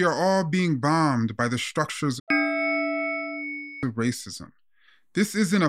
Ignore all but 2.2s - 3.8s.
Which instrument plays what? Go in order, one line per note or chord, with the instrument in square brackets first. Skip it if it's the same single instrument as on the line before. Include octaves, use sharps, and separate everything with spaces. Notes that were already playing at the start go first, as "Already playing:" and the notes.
[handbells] D4 [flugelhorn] E5 [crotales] C#7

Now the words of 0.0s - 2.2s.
are all being bombed by the structures